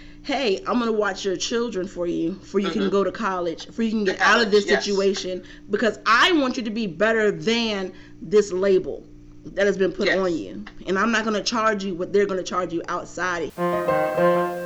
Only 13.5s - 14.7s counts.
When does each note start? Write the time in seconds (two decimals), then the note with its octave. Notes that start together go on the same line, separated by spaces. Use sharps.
13.58 F3
13.73 D#5
13.88 D#3 C5
14.17 F3 C5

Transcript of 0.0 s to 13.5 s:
hey, I'm gonna watch your children for you, for you can Mhm. go to college, for you can get To out of this yes. situation, because I want you to be better than this label that has been put Yes. on you, and I'm not gonna charge you what they're gonna charge you outside of